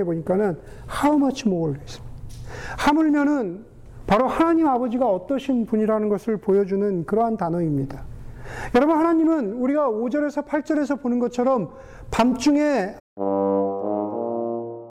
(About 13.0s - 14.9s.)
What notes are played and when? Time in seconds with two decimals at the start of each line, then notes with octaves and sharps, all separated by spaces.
13.18 G2
13.81 G#2
14.12 A#2